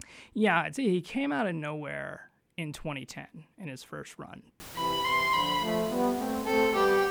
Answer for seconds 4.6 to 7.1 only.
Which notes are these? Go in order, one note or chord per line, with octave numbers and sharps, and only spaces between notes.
C3 E3 B5
C3 E3 C6
D3 F3 B5
F3 A3
G3 B3
A3 C4
A3 C4 A4
G3 B3 G4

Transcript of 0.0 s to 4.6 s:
Yeah, he came out of nowhere in 2010 in his first run.